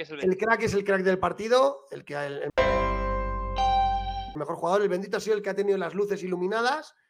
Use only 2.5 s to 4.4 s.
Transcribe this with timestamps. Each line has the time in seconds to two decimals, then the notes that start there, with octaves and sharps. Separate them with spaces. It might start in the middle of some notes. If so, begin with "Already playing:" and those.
2.58 G1 F#2 G3 C4 E4 C5
3.58 G5